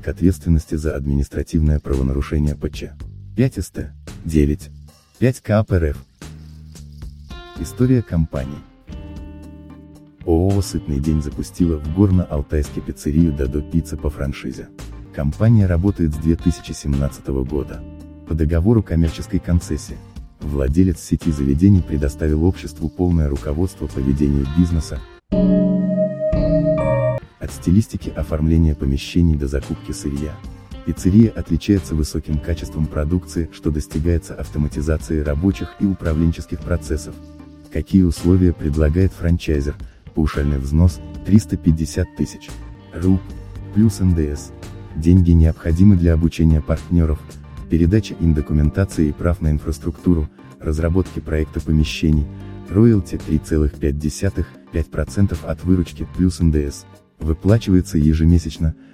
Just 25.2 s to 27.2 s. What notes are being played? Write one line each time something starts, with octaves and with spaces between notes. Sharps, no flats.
C#3 F#3 G#3 D4 D#5
C#3 E3 G#3 D4
B1 C#5 A#5 D6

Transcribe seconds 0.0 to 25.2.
к ответственности за административное правонарушение ПЧ. 5 СТ. 9. 5 КАП. История компании. ООО «Сытный день» запустила в Горно-Алтайске пиццерию «Дадо Пицца» по франшизе. Компания работает с 2017 года. По договору коммерческой концессии. Владелец сети заведений предоставил обществу полное руководство по ведению бизнеса,